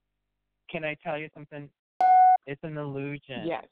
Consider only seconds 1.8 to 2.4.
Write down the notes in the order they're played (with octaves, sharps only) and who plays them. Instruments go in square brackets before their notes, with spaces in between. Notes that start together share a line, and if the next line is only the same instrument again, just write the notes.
[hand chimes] F#5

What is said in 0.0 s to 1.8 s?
Can I tell you something?